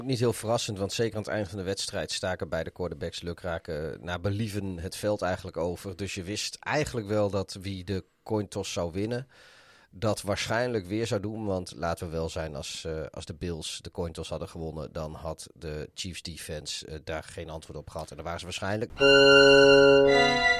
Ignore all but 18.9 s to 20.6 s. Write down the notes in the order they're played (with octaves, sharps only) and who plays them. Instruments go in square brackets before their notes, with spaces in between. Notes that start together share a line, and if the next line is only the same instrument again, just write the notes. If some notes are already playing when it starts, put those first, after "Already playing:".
[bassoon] C#3 [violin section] F6 F#6
[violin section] B3 F5 B6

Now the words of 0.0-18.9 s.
niet heel verrassend, want zeker aan het eind van de wedstrijd staken beide quarterbacks lukraken naar believen het veld eigenlijk over. Dus je wist eigenlijk wel dat wie de coin toss zou winnen dat waarschijnlijk weer zou doen. Want laten we wel zijn, als, uh, als de Bills de coin hadden gewonnen, dan had de Chiefs defense uh, daar geen antwoord op gehad. En dan waren ze waarschijnlijk